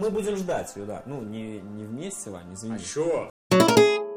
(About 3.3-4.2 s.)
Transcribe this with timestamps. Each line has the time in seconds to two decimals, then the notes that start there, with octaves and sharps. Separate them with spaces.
3.51 F#3
3.60 E4
3.68 A#4
3.77 G#4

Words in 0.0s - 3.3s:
Мы будем ждать ее, да. Ну, не, не вместе, Вань, А извини. чё?